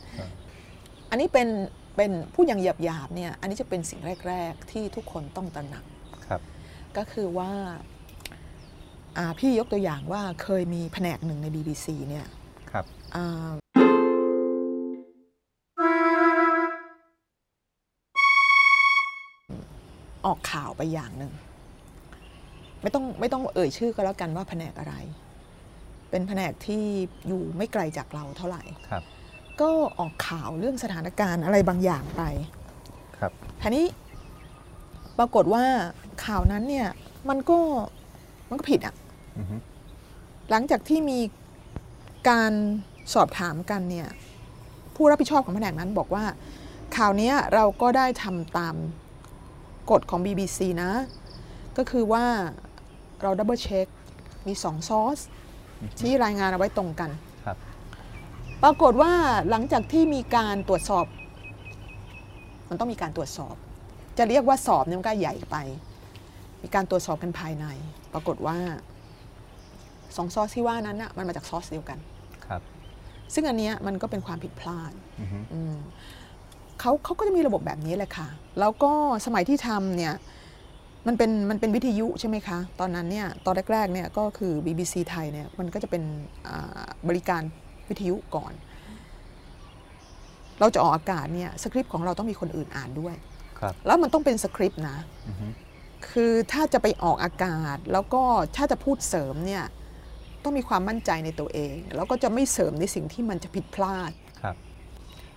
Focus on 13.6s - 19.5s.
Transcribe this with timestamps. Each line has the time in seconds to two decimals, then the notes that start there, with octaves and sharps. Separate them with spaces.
13.76 C4 F4 G#4 A4 C5
15.78 E4 F4 E6 G#6
18.16 C#6